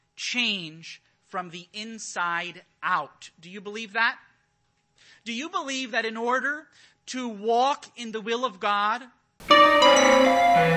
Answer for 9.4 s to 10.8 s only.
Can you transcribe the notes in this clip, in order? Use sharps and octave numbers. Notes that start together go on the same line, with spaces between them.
D#4 D5
C4 C#5 B5
B6
F5
E3 B4